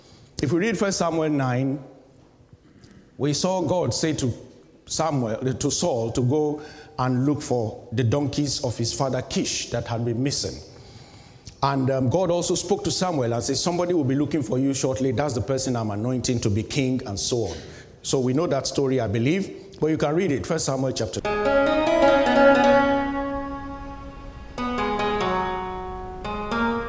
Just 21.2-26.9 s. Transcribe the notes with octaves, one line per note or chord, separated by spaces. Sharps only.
G#3
C#4
D#4
E4
C#4
D#4
B3
C#4
B3
C#4
B3
G#3
G#3
F#3
G#3
A#3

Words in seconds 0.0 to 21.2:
If we read 1 Samuel 9, we saw God say to Samuel, to Saul, to go and look for the donkeys of his father Kish that had been missing. And um, God also spoke to Samuel and said, Somebody will be looking for you shortly. That's the person I'm anointing to be king, and so on. So we know that story, I believe, but you can read it, First Samuel chapter